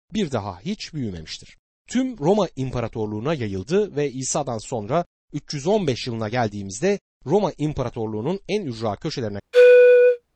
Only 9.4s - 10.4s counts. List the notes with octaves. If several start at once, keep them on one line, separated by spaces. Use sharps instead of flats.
B4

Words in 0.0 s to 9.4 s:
bir daha hiç büyümemiştir. Tüm Roma İmparatorluğuna yayıldı ve İsa'dan sonra 315 yılına geldiğimizde Roma İmparatorluğu'nun en ücra köşelerine